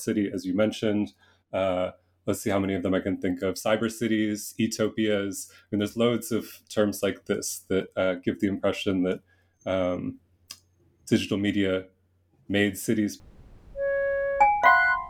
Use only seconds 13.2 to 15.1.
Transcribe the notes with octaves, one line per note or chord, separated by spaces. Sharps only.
C#5
G#5
F5 F#5 B5 C6 F#6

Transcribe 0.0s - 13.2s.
city, as you mentioned, uh, let's see how many of them I can think of cyber cities, utopias. I mean, there's loads of terms like this that uh, give the impression that um, digital media made cities